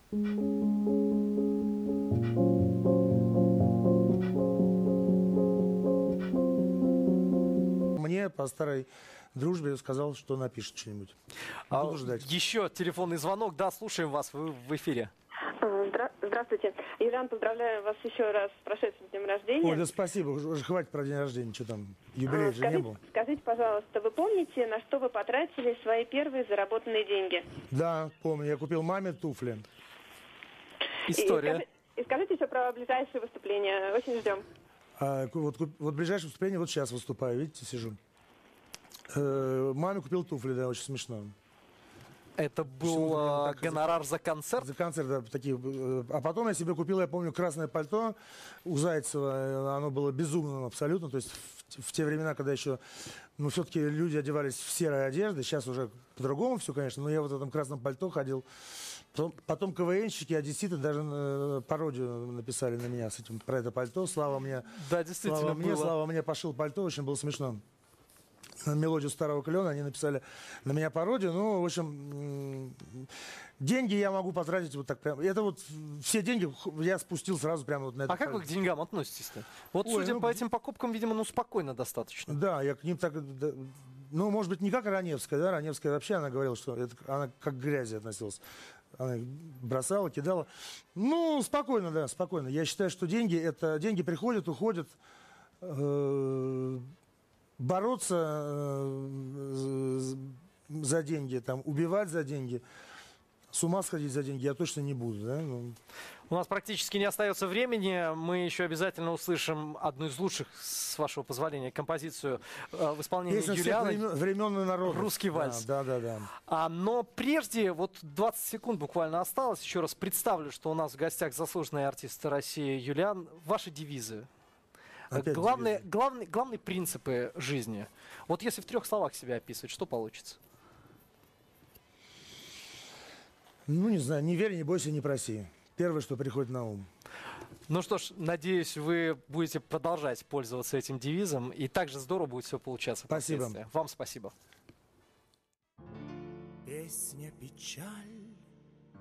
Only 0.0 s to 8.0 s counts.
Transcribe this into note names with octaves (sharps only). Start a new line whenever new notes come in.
G#3
C#4 G#4
G#3
C#4 G#4
G#3
C#4 G#4
G#3
C#4 G#4
A#2
F#3 C#4 F4 C5
A#2
F#3 C#4 F4 C5
A#2
F#3 C#4 F4 C5
A#2
F#3 C#4 F4 C5
F#3
C#4 G#4 C5
F#3
C#4 G#4 C5
F#3
C#4 G#4 C5
F#3
C#4 G#4 C5
F#3
C4 F4 C5
F#3
C4 F4 C5
F#3
C4 F4 C5
F#3
C5